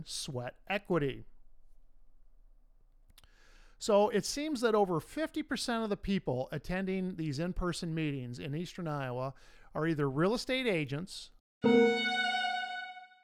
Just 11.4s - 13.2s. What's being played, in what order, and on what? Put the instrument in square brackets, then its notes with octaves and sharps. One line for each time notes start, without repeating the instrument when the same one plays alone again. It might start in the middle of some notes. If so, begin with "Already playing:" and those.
[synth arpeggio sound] A3 B3 A#4 [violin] F#5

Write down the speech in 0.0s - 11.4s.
sweat equity. So it seems that over 50% of the people attending these in person meetings in eastern Iowa are either real estate agents